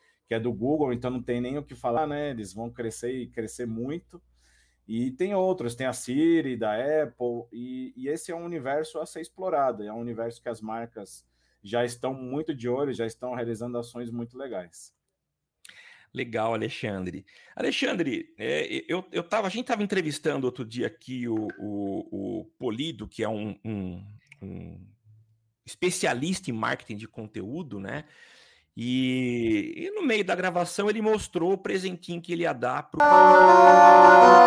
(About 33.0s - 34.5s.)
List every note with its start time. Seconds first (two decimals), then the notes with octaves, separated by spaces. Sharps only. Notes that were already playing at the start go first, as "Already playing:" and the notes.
Already playing: D4
33.10 F#3
33.28 F#3
33.47 F4
33.65 D4
33.83 F#3
34.02 F4
34.21 B3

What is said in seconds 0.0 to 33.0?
que é do Google, então não tem nem o que falar, né? Eles vão crescer e crescer muito. E tem outros, tem a Siri da Apple, e, e esse é um universo a ser explorado, é um universo que as marcas já estão muito de olho, já estão realizando ações muito legais. Legal, Alexandre. Alexandre, é, eu, eu tava, a gente estava entrevistando outro dia aqui o, o, o Polido, que é um, um, um especialista em marketing de conteúdo, né? E, e, no meio da gravação ele mostrou o presentinho que ele ia dar para